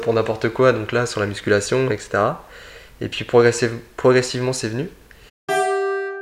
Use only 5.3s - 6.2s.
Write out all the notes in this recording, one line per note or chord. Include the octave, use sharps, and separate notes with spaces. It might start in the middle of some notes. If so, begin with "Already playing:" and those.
G4 E5 F#5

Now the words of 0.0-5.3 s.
pour n'importe quoi, donc là sur la musculation, etc. Et puis progressive- progressivement c'est venu.